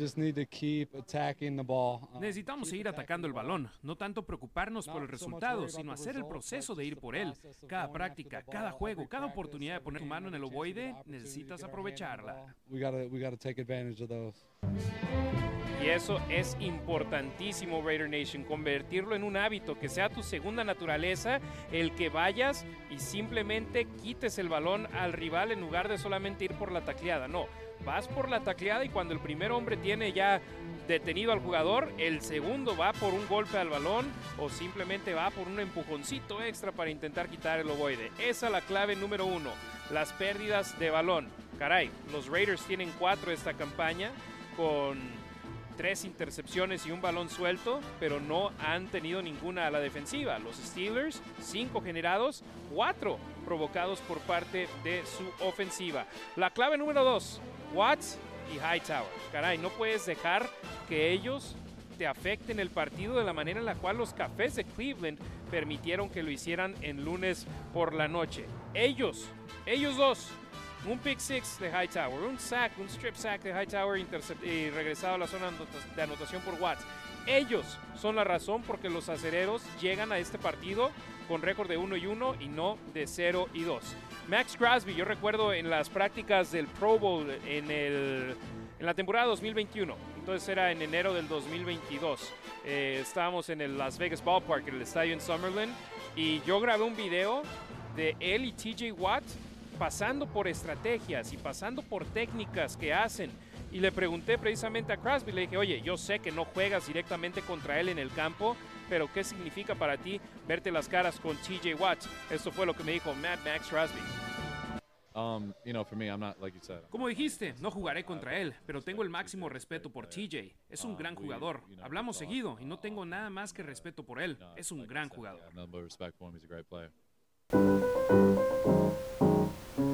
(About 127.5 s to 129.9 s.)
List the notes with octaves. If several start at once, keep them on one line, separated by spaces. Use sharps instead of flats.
G2 D3 G3 B4
B4
B4
C5
G2 D3 G3 B4
B4
C5
C5
F#2 D#3 G#3 C5
F#2 D#3 G#3
C#3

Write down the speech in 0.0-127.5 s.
Necesitamos seguir atacando el balón, no tanto preocuparnos por el resultado, sino hacer el proceso de ir por él. Cada práctica, cada juego, cada oportunidad de poner tu mano en el ovoide, necesitas aprovecharla. Y eso es importantísimo, Raider Nation, convertirlo en un hábito, que sea tu segunda naturaleza, el que vayas y simplemente quites el balón al rival en lugar de solamente ir por la tacleada. No, vas por la tacleada y cuando el primer hombre tiene ya detenido al jugador, el segundo va por un golpe al balón o simplemente va por un empujoncito extra para intentar quitar el ovoide. Esa es la clave número uno, las pérdidas de balón. Caray, los Raiders tienen cuatro esta campaña con tres intercepciones y un balón suelto, pero no han tenido ninguna a la defensiva. Los Steelers, cinco generados, cuatro provocados por parte de su ofensiva. La clave número dos, Watts y Hightower. Caray, no puedes dejar que ellos te afecten el partido de la manera en la cual los cafés de Cleveland permitieron que lo hicieran en lunes por la noche. Ellos, ellos dos, un pick six de Hightower, un sack, un strip sack de Hightower y regresado a la zona de anotación por Watts. Ellos son la razón por que los acereros llegan a este partido con récord de 1 y 1 y no de 0 y 2. Max Crosby, yo recuerdo en las prácticas del Pro Bowl en la temporada 2021, entonces era en enero del 2022. Eh, estábamos en el Las Vegas Ballpark, en el estadio en Summerlin, y yo grabé un video de él y TJ Watt pasando por estrategias y pasando por técnicas que hacen. Y le pregunté precisamente a Crosby, le dije, oye, yo sé que no juegas directamente contra él en el campo, pero ¿qué significa para ti verte las caras con TJ Watt? Esto fue lo que me dijo Matt Max Crosby. Um, you know, for me, I'm not like you said. Como dijiste, no jugaré contra él, pero tengo el máximo respeto por TJ. Es un gran jugador. Hablamos seguido y no tengo nada más que respeto por él. Es un gran jugador.